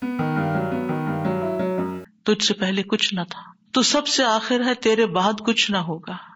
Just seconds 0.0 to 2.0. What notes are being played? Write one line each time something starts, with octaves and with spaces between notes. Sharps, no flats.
B3
D#3
G2
F#3
B3
D#3
G2
F#3
E4
F#3
F#2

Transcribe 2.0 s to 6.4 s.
تجھ سے پہلے کچھ نہ تھا۔ تو سب سے آخر ہے، تیرے بعد کچھ نہ ہوگا۔